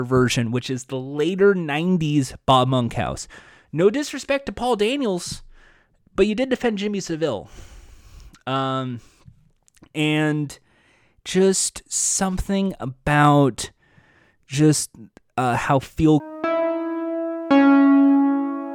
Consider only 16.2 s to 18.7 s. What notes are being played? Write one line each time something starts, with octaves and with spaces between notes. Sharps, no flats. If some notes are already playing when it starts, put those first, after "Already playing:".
Already playing: D#4
E4
C#4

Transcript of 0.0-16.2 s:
version, which is the later 90s Bob Monkhouse. No disrespect to Paul Daniels, but you did defend Jimmy Savile. Um, and just something about just uh, how feel